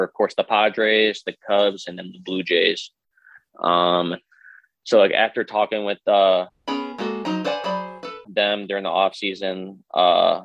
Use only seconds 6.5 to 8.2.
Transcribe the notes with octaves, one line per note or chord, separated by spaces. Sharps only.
B3 C#4 G#4 A#4 B5
G#3 A#3 F#4 A4
F#3 D#4 C5 A#5
B4 C5 D5 F#5 G#5
F#3 G#4 C5 D5 B5
A4 B4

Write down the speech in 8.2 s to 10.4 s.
them during the off season, uh,